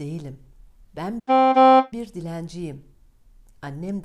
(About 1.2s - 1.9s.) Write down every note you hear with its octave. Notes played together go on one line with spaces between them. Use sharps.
C4
C4